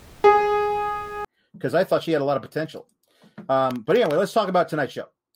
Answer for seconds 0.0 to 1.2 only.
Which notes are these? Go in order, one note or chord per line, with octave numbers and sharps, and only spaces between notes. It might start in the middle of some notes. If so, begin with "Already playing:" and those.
G#4